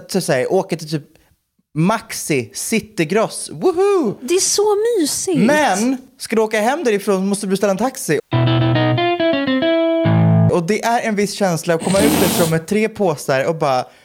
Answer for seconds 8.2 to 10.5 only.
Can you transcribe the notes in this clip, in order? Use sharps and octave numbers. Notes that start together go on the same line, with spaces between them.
B2 E4
E4
E4
D#4
F4
E4
C#4
C4
E4
A2 E3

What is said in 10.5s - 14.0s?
Och det är en viss känsla att komma ut därifrån med tre påsar och bara